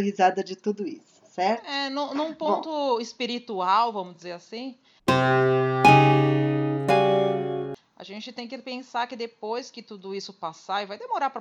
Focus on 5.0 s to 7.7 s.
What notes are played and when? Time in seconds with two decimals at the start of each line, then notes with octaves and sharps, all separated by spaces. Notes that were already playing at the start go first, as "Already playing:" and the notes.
5.08 C3 G4 C5
5.85 C#3 D#4 G#5
6.88 G3 F#4 F5 G#5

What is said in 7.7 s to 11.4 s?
a gente tem que pensar que depois que tudo isso passar, e vai demorar para